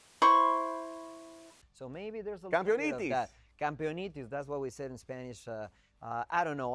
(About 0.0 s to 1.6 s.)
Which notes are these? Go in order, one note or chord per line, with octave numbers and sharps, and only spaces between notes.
E4 C5 B5 C#6